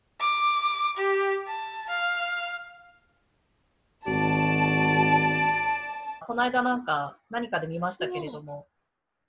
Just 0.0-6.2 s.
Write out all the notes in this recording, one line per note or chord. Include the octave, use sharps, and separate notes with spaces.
D6
G4
A5
F5
G#1 F#4 D5 A5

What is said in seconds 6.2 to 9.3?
この間なんか何かで見ましたけれども。